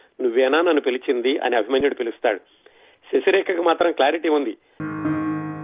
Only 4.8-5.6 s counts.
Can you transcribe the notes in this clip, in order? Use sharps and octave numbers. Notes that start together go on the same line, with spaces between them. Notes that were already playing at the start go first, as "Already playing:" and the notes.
Already playing: G#2 D#3 D#4
D#3 D#4